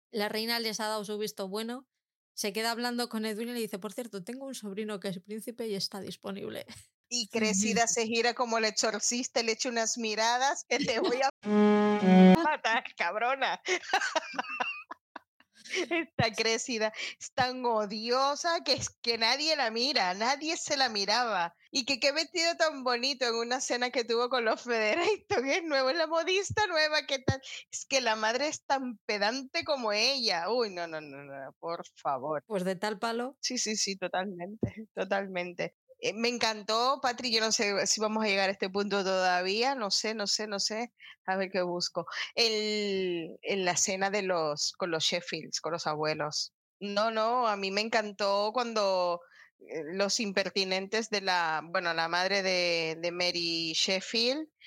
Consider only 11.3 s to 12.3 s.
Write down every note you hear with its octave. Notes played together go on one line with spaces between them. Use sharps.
G#3
F#3